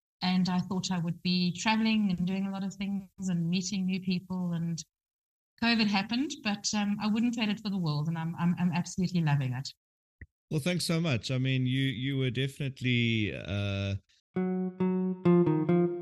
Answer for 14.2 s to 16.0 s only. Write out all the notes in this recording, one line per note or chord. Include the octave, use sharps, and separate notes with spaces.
F#3
F#3
F3
D#3
F3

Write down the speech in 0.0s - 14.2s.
And I thought I would be traveling and doing a lot of things and meeting new people. And COVID happened, but um, I wouldn't trade it for the world. And I'm, I'm, I'm absolutely loving it. Well, thanks so much. I mean, you you were definitely uh,